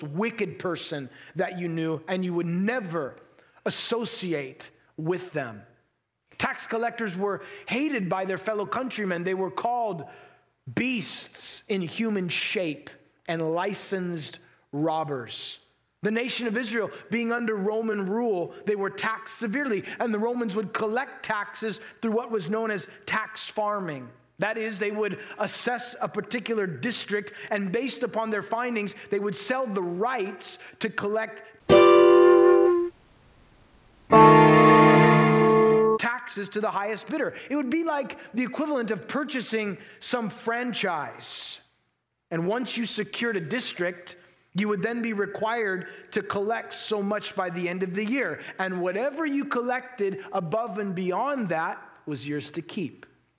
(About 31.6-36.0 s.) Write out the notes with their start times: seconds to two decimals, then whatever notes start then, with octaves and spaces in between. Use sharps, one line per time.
31.69 F4 G4 B4 D5
34.12 D#3 A3 F4 A5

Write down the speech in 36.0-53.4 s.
taxes to the highest bidder. It would be like the equivalent of purchasing some franchise. And once you secured a district, You would then be required to collect so much by the end of the year. And whatever you collected above and beyond that was yours to keep.